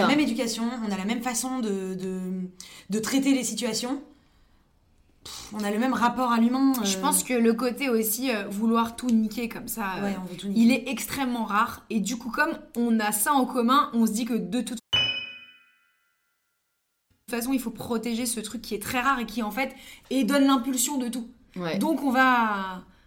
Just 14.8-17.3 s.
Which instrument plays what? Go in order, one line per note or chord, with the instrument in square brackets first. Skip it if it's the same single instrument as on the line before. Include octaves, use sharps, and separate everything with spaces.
[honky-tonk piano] D#7 F#7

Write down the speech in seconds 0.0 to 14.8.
la même éducation, on a la même façon de, de, de traiter les situations. Pff, On a le même rapport à l'humain. euh, Je pense que le côté aussi euh, vouloir tout niquer comme ça, euh, Ouais, on veut tout niquer. il est extrêmement rare. Et du coup, comme on a ça en commun, on se dit que de toute